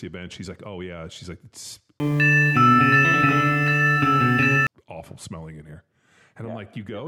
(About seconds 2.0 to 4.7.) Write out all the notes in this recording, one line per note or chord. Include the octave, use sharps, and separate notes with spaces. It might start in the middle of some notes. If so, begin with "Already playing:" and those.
Already playing: D3
A6 E7
B2 E6
C#3
A6 E7
E3
D3
C#3
D3 E6
A6 E7
C#3 E6
B2
C#3 A6 E7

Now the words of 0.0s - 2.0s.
the event. She's like, oh yeah, she's like, it's